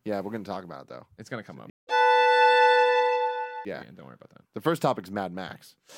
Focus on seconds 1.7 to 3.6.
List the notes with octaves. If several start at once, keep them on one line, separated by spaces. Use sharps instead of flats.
B4 A5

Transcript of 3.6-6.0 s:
Yeah. Yeah, don't worry about that. The first topic's Mad Max,